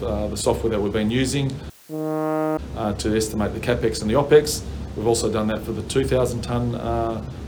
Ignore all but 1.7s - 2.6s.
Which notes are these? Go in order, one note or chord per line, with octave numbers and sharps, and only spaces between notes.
D#3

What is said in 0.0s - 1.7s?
uh, the software that we've been using